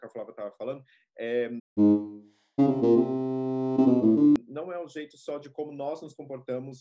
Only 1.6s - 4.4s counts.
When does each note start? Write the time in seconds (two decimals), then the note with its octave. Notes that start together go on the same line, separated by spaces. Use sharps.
1.77 G#2
2.58 C#3
2.68 C3
2.82 A#2
2.97 C3
3.78 C3
3.87 B2
4.02 A2
4.17 D3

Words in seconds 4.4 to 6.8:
não é o jeito só de como nós nos comportamos